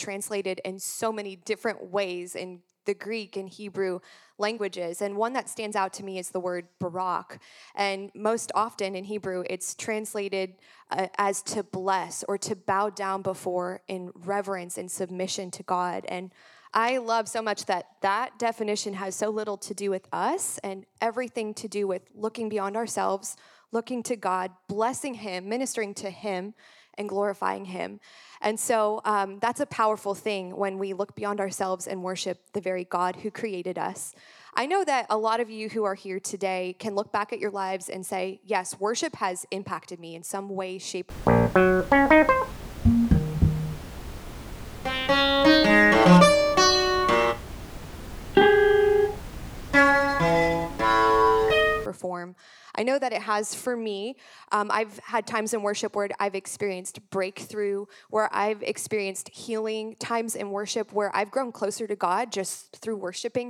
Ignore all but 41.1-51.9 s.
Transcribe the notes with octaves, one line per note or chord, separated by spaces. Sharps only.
A#1
F#3
C#4
D#4
C5
A#3
D#3
D#3
C4
C#4
D#4
G#3
A2
F3
D5
F#4
A#2
G4 G#4
C#4
E3
A2
D#5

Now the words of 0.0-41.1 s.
translated in so many different ways in the Greek and Hebrew languages. And one that stands out to me is the word barak. And most often in Hebrew, it's translated uh, as to bless or to bow down before in reverence and submission to God. And I love so much that that definition has so little to do with us and everything to do with looking beyond ourselves, looking to God, blessing Him, ministering to Him, and glorifying Him. And so um, that's a powerful thing when we look beyond ourselves and worship the very God who created us. I know that a lot of you who are here today can look back at your lives and say, yes, worship has impacted me in some way, shape,